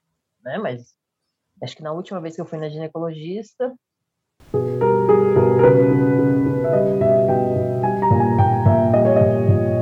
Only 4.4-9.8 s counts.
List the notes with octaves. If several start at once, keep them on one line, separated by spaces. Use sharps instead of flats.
B2 G#4
G3 A#4
G3 G#4
B2 A#4
A#4
C#3 B4
C#3
C#3
C#3
E5
G3 D#5
B2 E5
B2 G5
B2
G3 G#5
A#5
A#2
G#5
A#2 G5
A#2 E5
G3 D#5
C#5
A#2 D#5
A#2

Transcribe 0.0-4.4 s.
né? Mas acho que na última vez que eu fui na ginecologista,